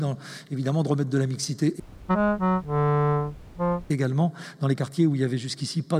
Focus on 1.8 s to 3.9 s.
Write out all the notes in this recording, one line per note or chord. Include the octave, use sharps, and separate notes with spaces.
F#3
G#3
F#3
D3
F3